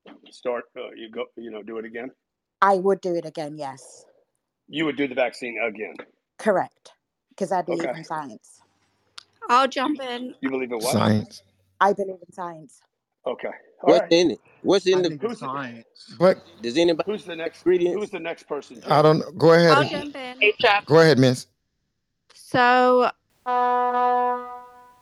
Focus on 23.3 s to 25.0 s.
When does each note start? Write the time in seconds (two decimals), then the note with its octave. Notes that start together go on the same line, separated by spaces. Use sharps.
23.47 B3
23.92 B3